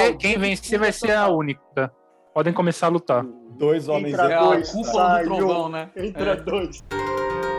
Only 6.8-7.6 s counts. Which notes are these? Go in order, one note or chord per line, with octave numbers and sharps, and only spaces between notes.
G2 A#4
C5
A#4
A#4
F3
A#4